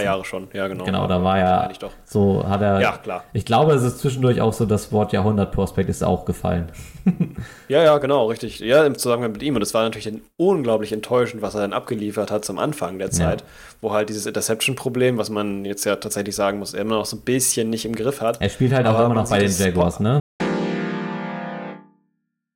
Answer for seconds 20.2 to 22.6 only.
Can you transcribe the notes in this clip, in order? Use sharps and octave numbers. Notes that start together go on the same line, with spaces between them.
E3 F3 G3 A#3 D4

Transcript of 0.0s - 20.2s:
zwei Jahre schon, ja genau. Genau, da war er, so hat er... Ja, klar. Ich glaube, es ist zwischendurch auch so, das Wort Jahrhundert-Prospekt ist auch gefallen. ja, ja, genau, richtig. Ja, im Zusammenhang mit ihm. Und es war natürlich unglaublich enttäuschend, was er dann abgeliefert hat zum Anfang der Zeit, ja. wo halt dieses Interception-Problem, was man jetzt ja tatsächlich sagen muss, immer noch so ein bisschen nicht im Griff hat. Er spielt halt auch immer noch bei den Jaguars ne?